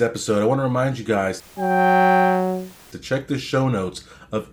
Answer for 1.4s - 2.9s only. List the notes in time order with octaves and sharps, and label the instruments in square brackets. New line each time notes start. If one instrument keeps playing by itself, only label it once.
[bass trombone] F#3 [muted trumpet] G5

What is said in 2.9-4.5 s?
to check the show notes of